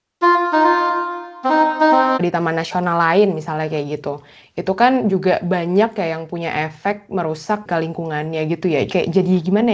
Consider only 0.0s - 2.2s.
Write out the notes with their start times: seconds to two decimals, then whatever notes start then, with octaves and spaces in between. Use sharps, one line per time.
0.22 F4
0.53 D#4
0.64 F4
1.44 C4
1.50 D#4
1.81 D#4
1.92 C4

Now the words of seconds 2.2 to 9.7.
di taman nasional lain misalnya kayak gitu. Itu kan juga banyak kayak yang punya efek merusak ke lingkungannya gitu ya. Kayak jadi gimana